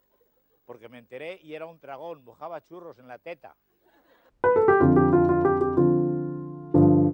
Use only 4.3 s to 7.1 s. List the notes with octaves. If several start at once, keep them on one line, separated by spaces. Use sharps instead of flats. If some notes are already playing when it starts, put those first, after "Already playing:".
B4
A4
G4
F2 D3 F3 F4
G4
F4
F4
G4
G4
D3 F3 C4 F4
G2 D3 F3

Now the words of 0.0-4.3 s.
Porque me enteré y era un tragón, mojaba churros en la teta.